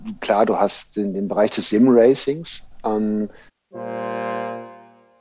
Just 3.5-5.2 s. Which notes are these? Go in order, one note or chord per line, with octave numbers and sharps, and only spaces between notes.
A#2 G3 F4 C5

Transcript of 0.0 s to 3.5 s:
klar, du hast den, den Bereich des Sim-Racings, ähm,